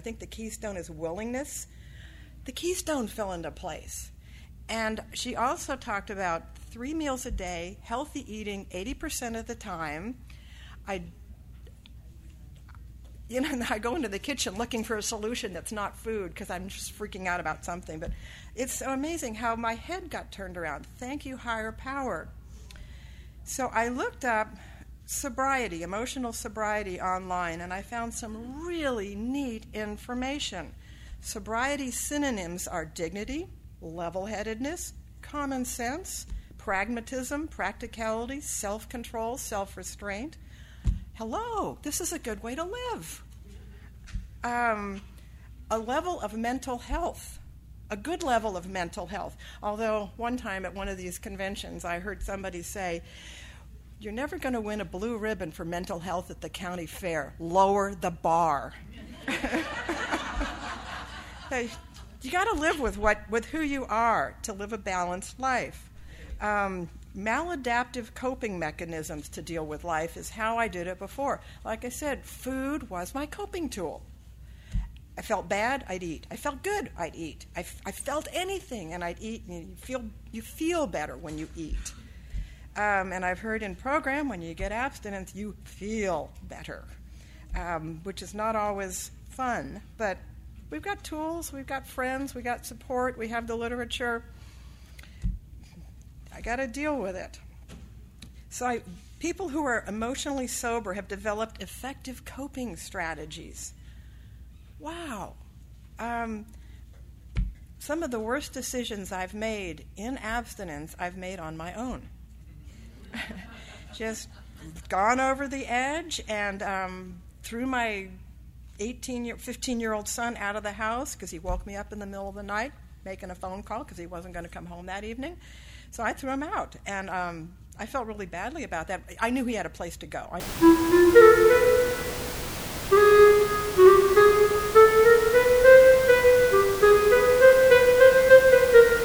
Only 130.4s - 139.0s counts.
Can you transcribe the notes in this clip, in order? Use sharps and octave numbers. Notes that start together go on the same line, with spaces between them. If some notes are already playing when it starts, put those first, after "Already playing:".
E4
F4
A#4
A4
B4
G4
G#4
F#4
G4
G#4
A4
A#4
B4
C5
B4
G4
G#4
B4
C5
B4
C5
C5
B4
A#4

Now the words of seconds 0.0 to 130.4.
I think the keystone is willingness. The keystone fell into place. And she also talked about three meals a day, healthy eating 80% of the time. I you know, I go into the kitchen looking for a solution that's not food because I'm just freaking out about something. But it's so amazing how my head got turned around. Thank you, higher power. So I looked up sobriety, emotional sobriety online, and I found some really neat information. Sobriety synonyms are dignity, level headedness, common sense, pragmatism, practicality, self control, self restraint hello, this is a good way to live. Um, a level of mental health, a good level of mental health. Although, one time at one of these conventions, I heard somebody say, You're never going to win a blue ribbon for mental health at the county fair. Lower the bar. you got to live with, what, with who you are to live a balanced life. Um, maladaptive coping mechanisms to deal with life is how I did it before. Like I said, food was my coping tool. I felt bad, I'd eat. I felt good, I'd eat. I, f- I felt anything, and I'd eat. And you feel you feel better when you eat. Um, and I've heard in program when you get abstinence, you feel better, um, which is not always fun. But we've got tools, we've got friends, we got support, we have the literature. I got to deal with it. So, I, people who are emotionally sober have developed effective coping strategies. Wow. Um, some of the worst decisions I've made in abstinence, I've made on my own. Just gone over the edge and um, threw my 18 year, 15 year old son out of the house because he woke me up in the middle of the night making a phone call because he wasn't going to come home that evening. So I threw him out, and um, I felt really badly about that. I knew he had a place to go. I